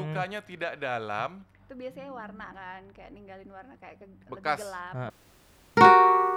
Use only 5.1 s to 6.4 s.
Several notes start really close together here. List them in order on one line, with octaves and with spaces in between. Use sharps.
A#4 F#4 G4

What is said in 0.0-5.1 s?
lukanya tidak dalam, Itu biasanya warna kan, kayak ninggalin warna kayak ke, Bekas. lebih gelap, Ah.